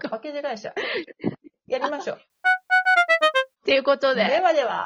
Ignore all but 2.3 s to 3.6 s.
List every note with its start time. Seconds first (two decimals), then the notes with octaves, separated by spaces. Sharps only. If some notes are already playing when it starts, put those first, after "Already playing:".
2.45 F#5
2.71 F#5
2.86 F#5
2.97 F5
3.09 E5
3.22 D#5
3.35 C5